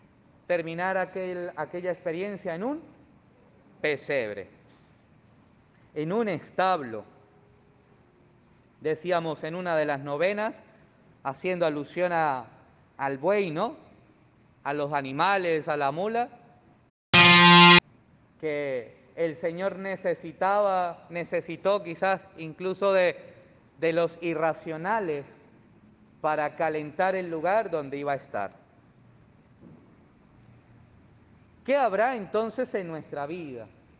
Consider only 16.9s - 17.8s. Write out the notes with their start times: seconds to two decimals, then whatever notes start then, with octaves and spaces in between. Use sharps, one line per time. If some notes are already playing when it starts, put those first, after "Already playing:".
17.14 F3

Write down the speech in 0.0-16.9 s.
terminar aquel, aquella experiencia en un pesebre, en un establo. Decíamos en una de las novenas, haciendo alusión a, al buey, ¿no? A los animales, a la mula,